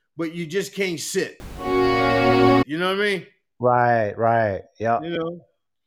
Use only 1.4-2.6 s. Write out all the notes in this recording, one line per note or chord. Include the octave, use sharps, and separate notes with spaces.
A#2 A#3 C#4 F#4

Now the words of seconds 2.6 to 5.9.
You know what I mean? right, right. Yep. You know.